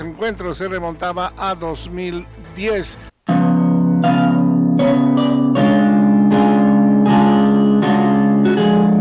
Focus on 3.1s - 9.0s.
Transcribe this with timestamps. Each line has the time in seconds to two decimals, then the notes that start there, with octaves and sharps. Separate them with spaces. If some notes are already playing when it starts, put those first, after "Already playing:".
3.29 C#3 F3 B3
4.04 C#3 F3 B3 F5
4.79 C#3 F3 B3 C#5
5.17 D5
5.55 C#3 G#3 D4 F4 C#5
6.31 C#3 G#3 D4 F4 G#4
7.06 C#3 G#3 D4 F4 G#4
7.82 C#3 G#3 D4 F4 F#4
8.45 F#4
8.57 D3 F3 G#3 G#4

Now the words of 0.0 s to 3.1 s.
encuentros, se remontaba a 2010,